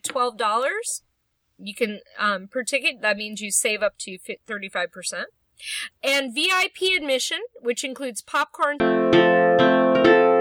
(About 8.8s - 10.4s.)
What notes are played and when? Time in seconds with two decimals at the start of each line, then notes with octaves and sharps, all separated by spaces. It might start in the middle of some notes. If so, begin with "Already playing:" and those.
Already playing: F3 A3 C4
9.13 F3 A4
9.59 A3 C4
9.95 A#4
10.04 F3 A4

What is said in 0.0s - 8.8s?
twelve dollars. You can um, per ticket. That means you save up to thirty five percent. And VIP admission, which includes popcorn,